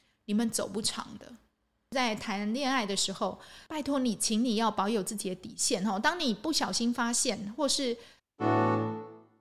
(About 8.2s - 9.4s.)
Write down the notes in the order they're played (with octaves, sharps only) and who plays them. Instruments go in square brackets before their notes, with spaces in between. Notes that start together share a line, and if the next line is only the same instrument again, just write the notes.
[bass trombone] A2 [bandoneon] E3 B3 D4 F#4 A4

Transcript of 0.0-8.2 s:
你们走不长的。在谈恋爱的时候，拜托你，请你要保有自己的底线哈。当你不小心发现，或是